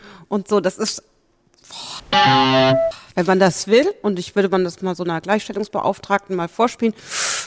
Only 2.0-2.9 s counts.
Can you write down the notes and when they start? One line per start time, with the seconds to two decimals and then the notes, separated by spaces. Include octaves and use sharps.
2.13 G3 D5 G#5
2.26 C3
2.52 E5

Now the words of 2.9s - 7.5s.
wenn man das will, und ich würde man das mal so einer Gleichstellungsbeauftragten mal vorspielen,